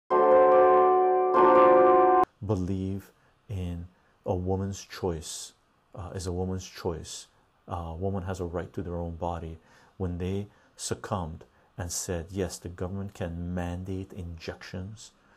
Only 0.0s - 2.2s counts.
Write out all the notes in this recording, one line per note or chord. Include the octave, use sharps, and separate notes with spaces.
F#3 A3 D4 C5
C5
D5
F#3 A#3 D4 F4 C5
D5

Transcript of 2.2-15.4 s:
believe in a woman's choice uh, is a woman's choice, uh, woman has a right to their own body when they succumbed and said yes the government can mandate injections